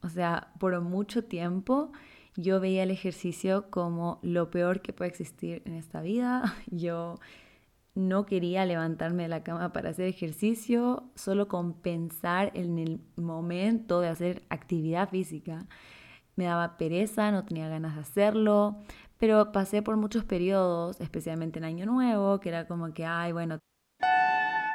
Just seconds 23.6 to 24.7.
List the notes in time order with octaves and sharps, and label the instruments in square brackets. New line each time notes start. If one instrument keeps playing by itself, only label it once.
[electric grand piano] F#5 [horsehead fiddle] A5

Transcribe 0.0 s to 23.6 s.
O sea, por mucho tiempo yo veía el ejercicio como lo peor que puede existir en esta vida. Yo no quería levantarme de la cama para hacer ejercicio, solo con pensar en el momento de hacer actividad física. Me daba pereza, no tenía ganas de hacerlo, pero pasé por muchos periodos, especialmente en Año Nuevo, que era como que, ay, bueno,